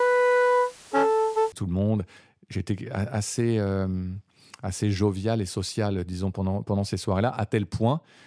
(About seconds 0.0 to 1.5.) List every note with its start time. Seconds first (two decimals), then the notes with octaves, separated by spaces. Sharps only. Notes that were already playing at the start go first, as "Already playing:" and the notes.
Already playing: B4
0.94 C#4 A4
1.37 A4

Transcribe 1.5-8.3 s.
tout le monde j'étais assez, euh, assez jovial et social, disons, pendant, pendant ces soirées-là, à tel point